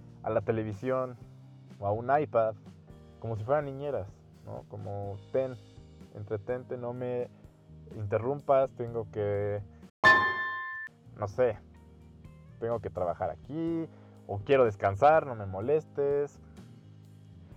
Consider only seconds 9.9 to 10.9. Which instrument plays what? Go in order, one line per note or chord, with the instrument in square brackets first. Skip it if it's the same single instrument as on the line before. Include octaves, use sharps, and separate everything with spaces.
[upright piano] C6 A6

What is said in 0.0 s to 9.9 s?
a la televisión o a un iPad como si fueran niñeras, ¿no? Como ten, entretente, no me interrumpas, tengo que,